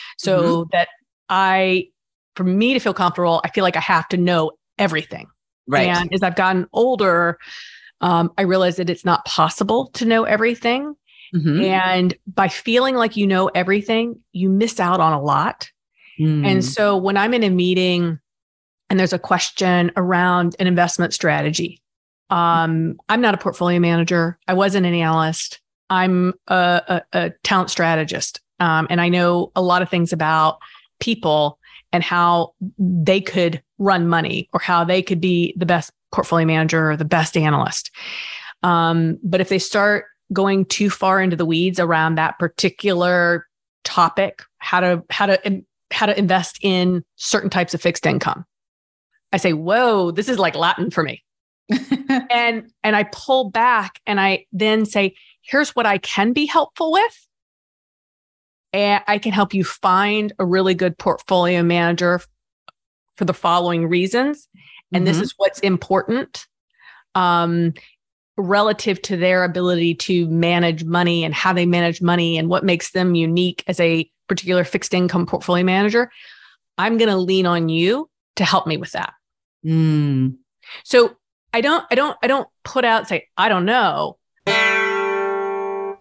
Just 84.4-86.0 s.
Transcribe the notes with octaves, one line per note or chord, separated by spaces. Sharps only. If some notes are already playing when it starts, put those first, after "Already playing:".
G3 A3